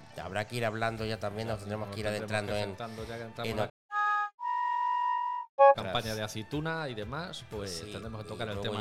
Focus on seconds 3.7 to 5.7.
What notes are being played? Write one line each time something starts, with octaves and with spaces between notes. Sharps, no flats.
G#5 D#6 G#6
A#5 B5
C#5 G#5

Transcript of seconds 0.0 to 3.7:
habrá que ir hablando ya también, nos tendremos que ir adentrando en, ya en la